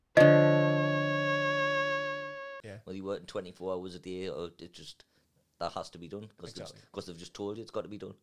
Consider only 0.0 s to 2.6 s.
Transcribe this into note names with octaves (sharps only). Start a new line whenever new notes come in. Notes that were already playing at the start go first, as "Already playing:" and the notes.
D3 F3 C#5 D#5